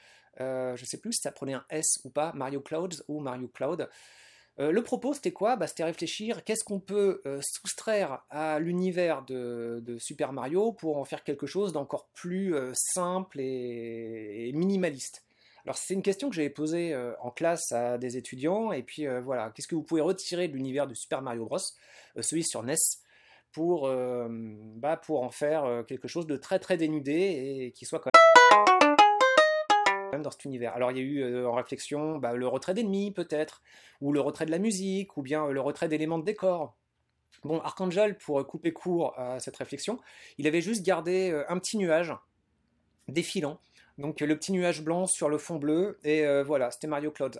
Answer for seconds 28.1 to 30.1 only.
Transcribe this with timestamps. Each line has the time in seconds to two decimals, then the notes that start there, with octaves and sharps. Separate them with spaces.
28.14 E5
28.36 B4
28.51 G#3
28.67 F#4
28.81 D4
28.99 G#4
29.21 C5
29.37 D#5
29.70 G#4
29.86 G3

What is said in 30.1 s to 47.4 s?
même dans cet univers. Alors il y a eu en réflexion bah, le retrait d'ennemis peut-être, ou le retrait de la musique, ou bien le retrait d'éléments de décor. Bon, Archangel, pour couper court à cette réflexion, il avait juste gardé un petit nuage défilant donc le petit nuage blanc sur le fond bleu, et euh, voilà, c'était Mario Cloud.